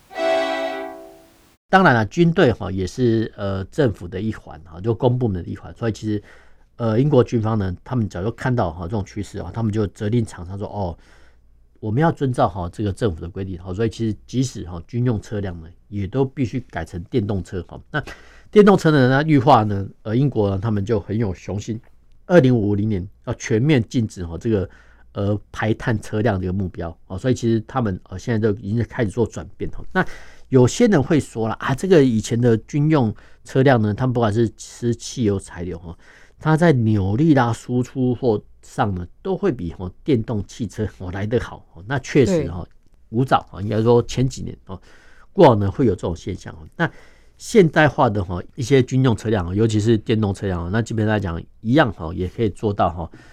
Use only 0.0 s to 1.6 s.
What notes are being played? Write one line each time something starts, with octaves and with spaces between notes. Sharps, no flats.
C#4 E4 G4 E5 F#5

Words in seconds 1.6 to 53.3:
当然了，军队哈也是呃政府的一环哈，就公部门的一环。所以其实呃英国军方呢，他们早就看到哈这种趋势啊，他们就责令厂商说哦，我们要遵照哈这个政府的规定哈。所以其实即使哈军用车辆呢，也都必须改成电动车哈。那电动车的呢，绿化呢，呃，英国呢，他们就很有雄心，二零五零年要全面禁止哈这个呃排碳车辆这个目标啊，所以其实他们呃现在都已经开始做转变哈。那有些人会说了啊，这个以前的军用车辆呢，他们不管是吃汽油、柴油哈，它在扭力啦、输出或上呢，都会比哦电动汽车哦来得好。那确实哈，古早啊，应该说前几年哦，过往呢会有这种现象。那现代化的哈一些军用车辆，尤其是电动车辆，那基本上来讲一样哈，也可以做到哈，